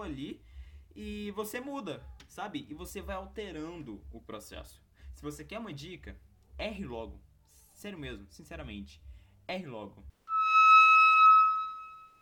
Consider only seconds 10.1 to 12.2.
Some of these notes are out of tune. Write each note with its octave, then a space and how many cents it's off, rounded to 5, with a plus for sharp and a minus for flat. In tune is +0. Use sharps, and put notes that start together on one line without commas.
E6 -40